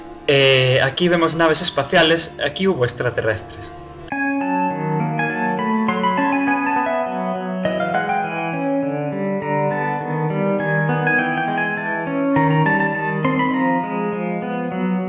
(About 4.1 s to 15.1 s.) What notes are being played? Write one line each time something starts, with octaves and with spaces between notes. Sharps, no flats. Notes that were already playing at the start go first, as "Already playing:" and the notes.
C#4 G#5
F#3 A5
D#3
A#3
G#5
F#3 A5
A3 B5
F#3 C6
B5
C#4 A5
G#5
B3 G#5
A5
B3
E5
F#3
F#3
E3 D#5
F5
G#3 F#5
G5
E3 G#5
C#4
D3
G3
D3 A#5
B3 A5
D#3
G3
D#3 G#5
B3
G#5
E3 G5
G5
G#3
G#5
E3 A5
C#4
D#3 A#5
A#5
G3 A5
A5
D#3 A5
C4 C6
B5
F3 A#5
G#3
F3
B3
F#3